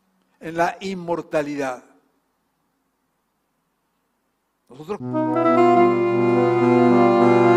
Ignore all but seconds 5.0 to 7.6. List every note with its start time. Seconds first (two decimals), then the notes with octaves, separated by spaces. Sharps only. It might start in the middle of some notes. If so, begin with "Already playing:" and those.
Already playing: B2
5.12 D#4
5.19 B3
5.34 E4
5.44 B2 E4
5.55 F4
5.75 G3 F4
6.04 B2
6.32 B3
6.60 B2
6.88 G3
7.16 B2